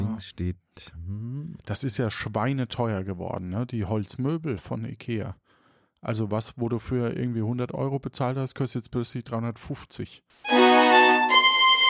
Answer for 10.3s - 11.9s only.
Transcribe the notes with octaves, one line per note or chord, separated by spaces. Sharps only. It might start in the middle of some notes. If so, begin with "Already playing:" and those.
B3 D#4 F#4 G#5
A5
C6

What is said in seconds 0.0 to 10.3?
Links steht. Hm, Das ist ja schweineteuer geworden, ne? Die Holzmöbel von Ikea. Also was, wo du für irgendwie 100 Euro bezahlt hast, kostet jetzt plötzlich 350.